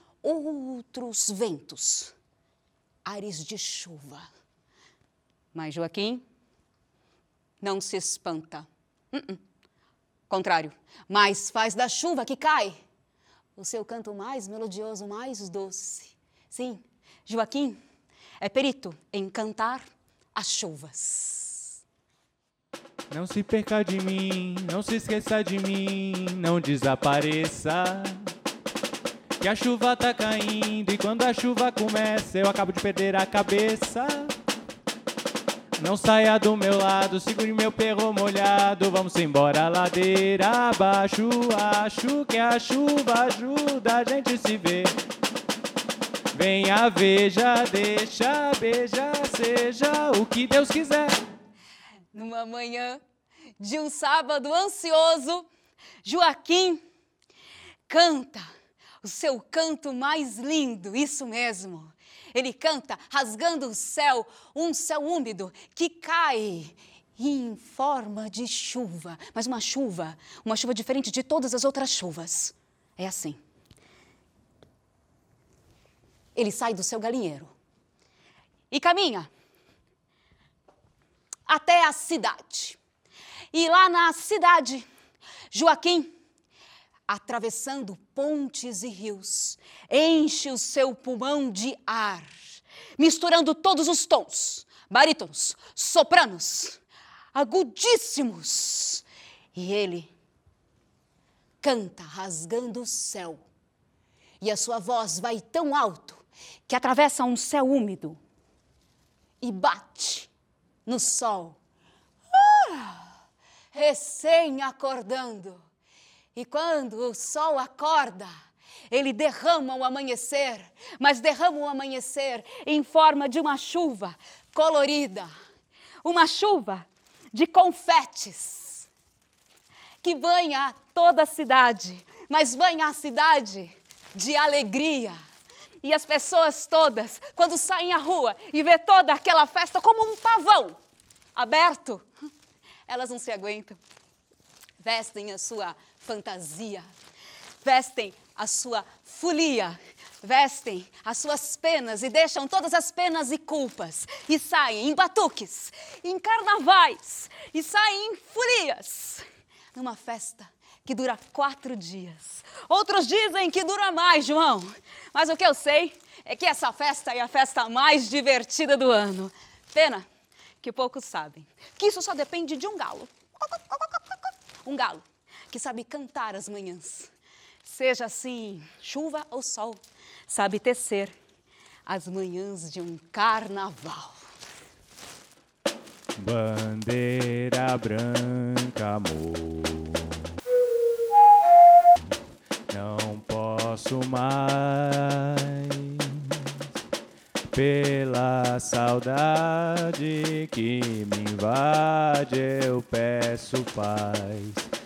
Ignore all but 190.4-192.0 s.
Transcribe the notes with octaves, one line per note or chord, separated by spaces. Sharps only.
B4
A#4
G#5
F5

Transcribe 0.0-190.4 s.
outros ventos, ares de chuva. Mas Joaquim não se espanta. Uh -uh. Contrário, mas faz da chuva que cai o seu canto mais melodioso, mais doce. Sim, Joaquim é perito em cantar as chuvas. Não se perca de mim, não se esqueça de mim, não desapareça. Que a chuva tá caindo e quando a chuva começa eu acabo de perder a cabeça. Não saia do meu lado, segure meu perro molhado. Vamos embora, ladeira abaixo. Acho que a chuva ajuda a gente se ver. Venha, veja, deixa, beija, seja o que Deus quiser. Numa manhã de um sábado ansioso, Joaquim canta o seu canto mais lindo, isso mesmo. Ele canta rasgando o céu, um céu úmido que cai em forma de chuva, mas uma chuva, uma chuva diferente de todas as outras chuvas. É assim. Ele sai do seu galinheiro e caminha até a cidade. E lá na cidade, Joaquim atravessando pontes e rios, enche o seu pulmão de ar, misturando todos os tons, barítonos, sopranos, agudíssimos. E ele canta rasgando o céu. E a sua voz vai tão alto que atravessa um céu úmido e bate no sol. Ah, recém acordando. E quando o sol acorda, ele derrama o amanhecer, mas derrama o amanhecer em forma de uma chuva colorida, uma chuva de confetes que banha toda a cidade, mas banha a cidade de alegria. E as pessoas todas, quando saem à rua e vê toda aquela festa como um pavão aberto, elas não se aguentam. Vestem a sua fantasia, vestem a sua folia, vestem as suas penas e deixam todas as penas e culpas e saem em batuques, em carnavais e saem em folias numa festa que dura quatro dias. Outros dizem que dura mais, João. Mas o que eu sei é que essa festa é a festa mais divertida do ano. Pena que poucos sabem que isso só depende de um galo. Um galo que sabe cantar as manhãs seja assim, chuva ou sol, sabe tecer as manhãs de um carnaval. Bandeira branca, amor,